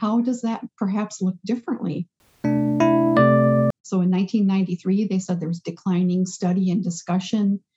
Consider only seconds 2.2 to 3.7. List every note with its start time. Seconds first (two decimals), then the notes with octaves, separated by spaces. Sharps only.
2.44 C3 A3 D4
2.80 E4
3.16 C3 A3 D5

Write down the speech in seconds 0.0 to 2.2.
How does that perhaps look differently?